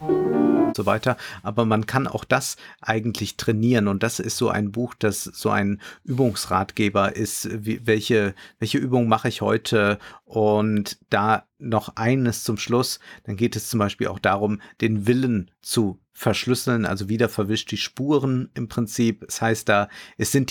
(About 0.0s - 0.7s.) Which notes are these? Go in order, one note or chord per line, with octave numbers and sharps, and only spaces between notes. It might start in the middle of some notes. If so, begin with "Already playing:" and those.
Already playing: D#3
F#4
G3 A#3
D4
F4
A#2 E4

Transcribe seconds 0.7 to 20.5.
so weiter aber man kann auch das eigentlich trainieren. Und das ist so ein Buch, das so ein Übungsratgeber ist, wie, welche, welche Übung mache ich heute? Und da noch eines zum Schluss, dann geht es zum Beispiel auch darum, den Willen zu verschlüsseln, also wieder verwischt die Spuren im Prinzip. Es heißt da, es sind